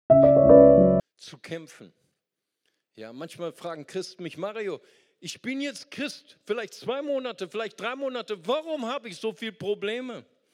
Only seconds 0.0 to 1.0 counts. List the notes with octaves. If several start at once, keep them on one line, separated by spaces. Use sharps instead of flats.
C#3 E5
D5
C#5
C#2
B4 D5
F#3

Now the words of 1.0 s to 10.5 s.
zu kämpfen. Ja, manchmal fragen Christen mich, Mario, ich bin jetzt Christ, vielleicht zwei Monate, vielleicht drei Monate, warum habe ich so viele Probleme?